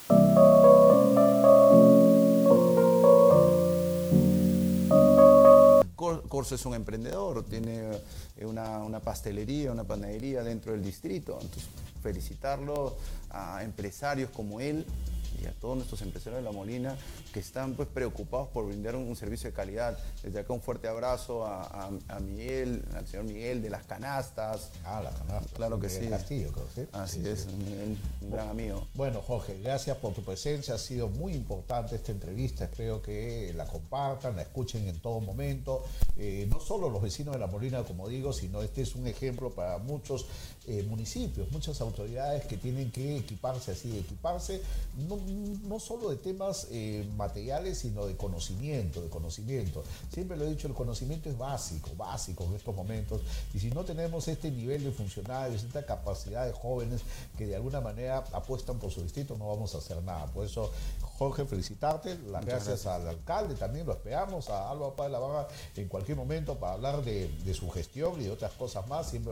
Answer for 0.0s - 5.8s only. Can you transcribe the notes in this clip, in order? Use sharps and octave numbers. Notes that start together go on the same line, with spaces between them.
C#2 C3 E3 G3 A#3 D5 E5
C#5 D#5
B4 C#5
B2 G#3 C#4 C5 D5
D5 E5
C#5 D#5
C3 F3 A3 C#4
C#5
A2 F3 A#3 A#4 C5
A#4 C5
B4 C#5
F2 D3 F3 C5 D5
F2 D3 F#3 A#3
D#2 D3 G3 B3 D4 C#5 D#5
C#5 D#5
C#5 D#5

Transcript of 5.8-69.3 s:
Corso es un emprendedor, tiene eh, una, pastelería, una panadería dentro del distrito. Entonces, felicitarlo a empresarios como él y a todos nuestros empresarios de La Molina que están pues preocupados por brindar un, servicio de calidad. Desde acá un fuerte abrazo a, Miguel, al señor Miguel de las canastas. Ah, las canastas. Claro que sí. Castillo, ¿sí? Así es, Un, gran amigo. Bueno, Jorge, gracias por tu presencia. Ha sido muy importante esta entrevista. Espero que la compartan, la escuchen en todo momento. Eh, no solo los vecinos de La Molina, como digo, sino este es un ejemplo para muchos eh, municipios, muchas autoridades que tienen que equiparse así, equiparse no, no solo de temas eh, materiales, sino de conocimiento, de conocimiento. Siempre lo he dicho, el conocimiento es básico, básico en estos momentos. Y si no tenemos este nivel de funcionarios, esta capacidad de jóvenes que de alguna manera apuestan por su distrito, no vamos a hacer nada. Por eso, Jorge, felicitarte, las gracias, al alcalde, también lo esperamos, a Álvaro Paz de la Barra en cualquier momento para hablar de, de su gestión y de otras cosas más. Siempre